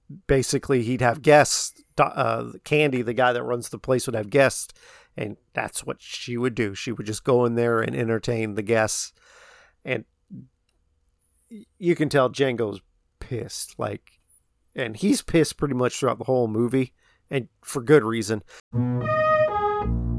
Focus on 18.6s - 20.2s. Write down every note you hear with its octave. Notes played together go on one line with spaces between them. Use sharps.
B2
D#5
G#4
A#1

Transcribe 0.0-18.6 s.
basically, he'd have guests. Uh, Candy, the guy that runs the place, would have guests, and that's what she would do. She would just go in there and entertain the guests. And you can tell Django's pissed. Like, and he's pissed pretty much throughout the whole movie, and for good reason.